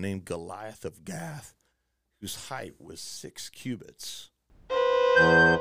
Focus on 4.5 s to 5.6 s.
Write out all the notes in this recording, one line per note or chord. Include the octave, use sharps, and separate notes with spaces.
B4 C5
E2 G6